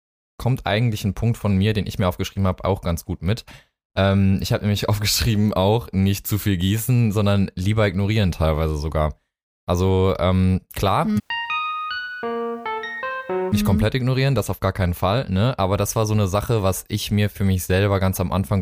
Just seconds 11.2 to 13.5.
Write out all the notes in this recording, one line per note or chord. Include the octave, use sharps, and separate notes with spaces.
A#5
D#6
F#6
A#3
A4
A#6
C5
F#3